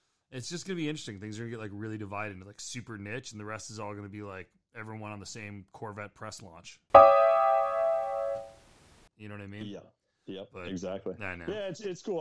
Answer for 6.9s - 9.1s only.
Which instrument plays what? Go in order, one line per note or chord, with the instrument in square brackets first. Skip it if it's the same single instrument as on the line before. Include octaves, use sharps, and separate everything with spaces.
[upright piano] C#5 E5 G5 D6 D#6